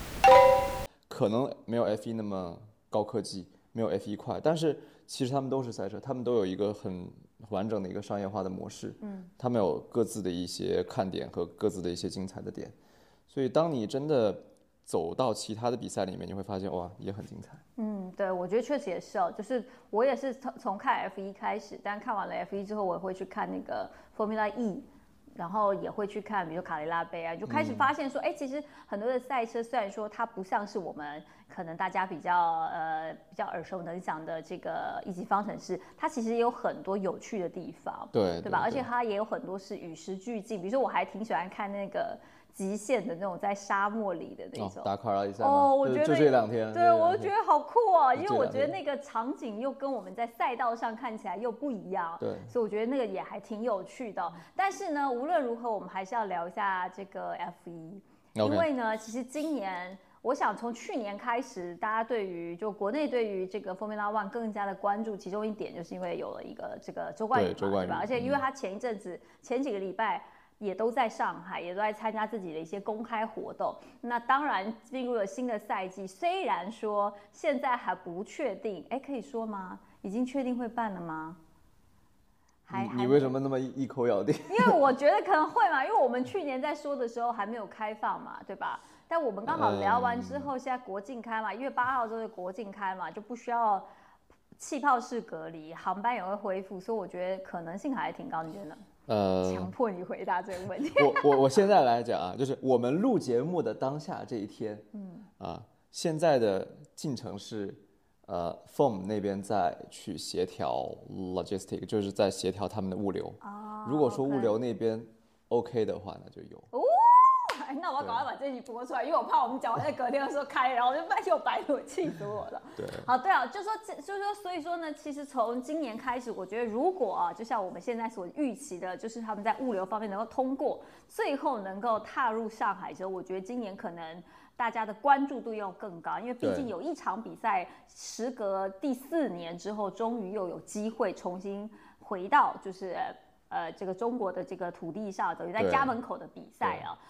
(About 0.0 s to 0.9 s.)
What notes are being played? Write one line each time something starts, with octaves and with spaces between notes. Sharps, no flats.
C5 C#5 G5 B5